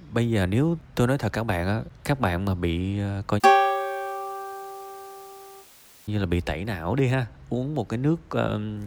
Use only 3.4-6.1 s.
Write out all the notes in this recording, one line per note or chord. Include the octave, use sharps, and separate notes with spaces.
G4 C#5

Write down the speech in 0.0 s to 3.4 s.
Bây giờ nếu tôi nói thật các bạn á các bạn mà bị uh, coi